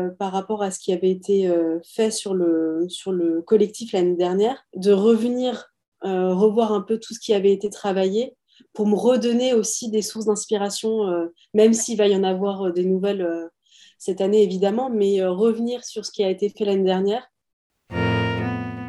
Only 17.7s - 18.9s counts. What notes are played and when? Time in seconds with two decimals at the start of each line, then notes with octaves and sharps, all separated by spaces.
17.92 F2 A2 A#4
18.42 B3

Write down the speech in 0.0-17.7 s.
par rapport à ce qui avait été fait sur le, sur le collectif l'année dernière, de revenir revoir un peu tout ce qui avait été travaillé pour me redonner aussi des sources d'inspiration, même s'il va y en avoir des nouvelles cette année évidemment, mais revenir sur ce qui a été fait l'année dernière,